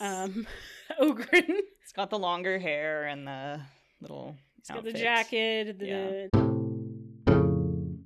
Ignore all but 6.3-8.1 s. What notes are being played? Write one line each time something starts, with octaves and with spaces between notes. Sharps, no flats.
A2 C3
F2 A2 C#3